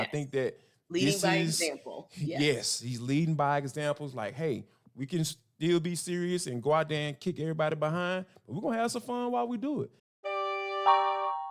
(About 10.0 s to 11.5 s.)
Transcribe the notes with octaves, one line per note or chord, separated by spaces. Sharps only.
G4 D5
G5 A#5 C#6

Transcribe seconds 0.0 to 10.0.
I think that leading by is, example. Yes, he's leading by examples. Like, hey, we can still be serious and go out there and kick everybody behind, but we're gonna have some fun while we do it.